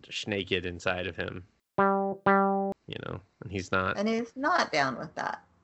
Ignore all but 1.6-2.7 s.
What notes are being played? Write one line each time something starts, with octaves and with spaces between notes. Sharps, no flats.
G3
G3